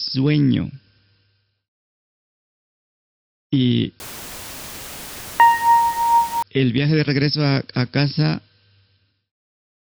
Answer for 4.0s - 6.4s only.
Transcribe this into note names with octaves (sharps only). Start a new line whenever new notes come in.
A#5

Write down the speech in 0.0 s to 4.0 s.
sueño. Y